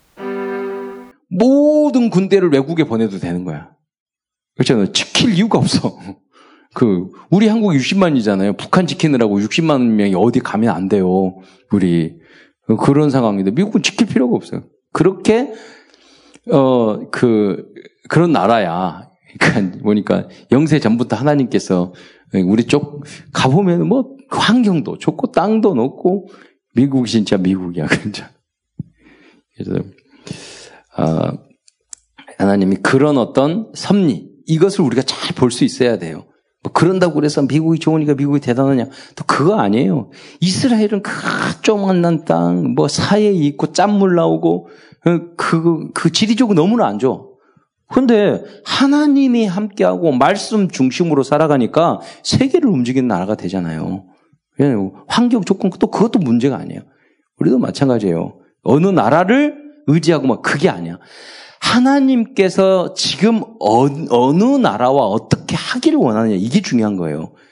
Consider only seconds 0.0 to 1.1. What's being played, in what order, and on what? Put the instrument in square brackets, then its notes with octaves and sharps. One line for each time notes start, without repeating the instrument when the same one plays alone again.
[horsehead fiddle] G3 B3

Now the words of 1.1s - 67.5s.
모든 군대를 외국에 보내도 되는 거야. 그렇잖아요. 지킬 이유가 없어. 그 우리 한국 60만이잖아요. 북한 지키느라고 60만 명이 어디 가면 안 돼요. 우리 그런 상황인데 미국은 지킬 필요가 없어요. 그렇게 어 그 그런 나라야. 그러니까 보니까 영세 전부터 하나님께서 우리 쪽 가보면 뭐 환경도 좋고 땅도 높고 미국 진짜 미국이야 진짜. 그래서 어, 하나님이 그런 어떤 섭리 이것을 우리가 잘 볼 수 있어야 돼요. 뭐 그런다고 그래서 미국이 좋으니까 미국이 대단하냐? 또 그거 아니에요. 이스라엘은 그 조만난 땅, 뭐 사해에 있고 짠물 나오고 그, 그, 그 지리적으로 너무나 안 좋아. 근데 하나님이 함께하고 말씀 중심으로 살아가니까 세계를 움직이는 나라가 되잖아요. 환경 조건 또 그것도 문제가 아니에요. 우리도 마찬가지예요. 어느 나라를 의지하고 막 그게 아니야. 하나님께서 지금 어, 느 나라와 어떻게 하기를 원하느냐 이게 중요한 거예요.